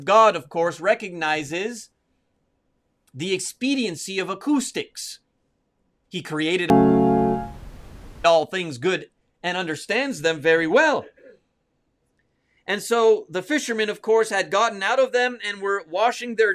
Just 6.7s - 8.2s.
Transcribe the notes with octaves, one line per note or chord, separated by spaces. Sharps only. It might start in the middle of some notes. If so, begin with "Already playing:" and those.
Already playing: C#3 F#3 A3 F5 G#5